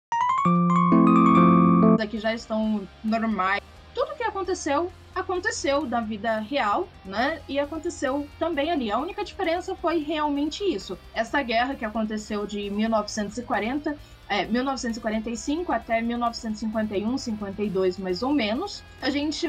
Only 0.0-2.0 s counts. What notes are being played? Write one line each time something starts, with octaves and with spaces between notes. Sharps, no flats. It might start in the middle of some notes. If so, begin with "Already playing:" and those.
A#5
B5
C6
C#6
F3 D6
C6
C#6
A3 C4 E4
D#6
D6
C#6
F3 D6
A3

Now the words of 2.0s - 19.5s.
aqui já estão normais. Tudo que aconteceu, aconteceu da vida real, né? E aconteceu também ali. A única diferença foi realmente isso. Essa guerra que aconteceu de 1940 é, 1945 até 1951, 52 mais ou menos. A gente